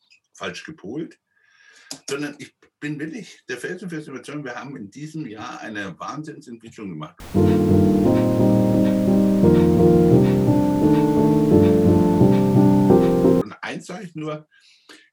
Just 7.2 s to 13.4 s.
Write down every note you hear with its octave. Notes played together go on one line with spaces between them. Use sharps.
G2 D#3 A#3 F4 A4
G2 D#3 A#3 F4 A4
A#2 G3 C4 D#4
A#2 G3 C4 D#4
G3 C4 D#4
G3 C4 D#4
F2 D#3 A#3 F4 A#4
F2 D#3 A#3 F4 A#4
C3 G3 D4
C3 G3 D4
D#3 A3 D4 A4
D#3 A3 D4 A4
G2 F3 A3 D4 A4
G2 F3 A3 D4 A4
C3 G3 D4
C3 G3 D4
F3 C4 G4 A#4
F3 C4 G4 A#4